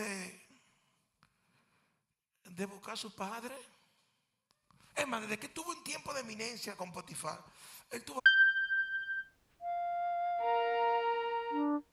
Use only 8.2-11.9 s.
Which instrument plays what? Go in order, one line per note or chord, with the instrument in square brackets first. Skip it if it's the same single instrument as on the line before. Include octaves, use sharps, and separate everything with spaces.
[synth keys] G6
[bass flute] F5
[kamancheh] A#4 A#5
[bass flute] D4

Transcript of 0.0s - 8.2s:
de, de buscar a su padre? Es más, desde que tuvo un tiempo de eminencia con Potifar, él tuvo